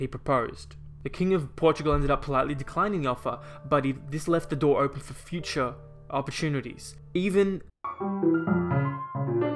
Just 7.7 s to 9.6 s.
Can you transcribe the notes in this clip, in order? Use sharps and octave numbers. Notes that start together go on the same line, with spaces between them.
C#6
G3
E3
F6
F2
C#3
C6
C#3
A#2
D4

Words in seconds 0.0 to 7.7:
he proposed. The King of Portugal ended up politely declining the offer, but he, this left the door open for future opportunities. Even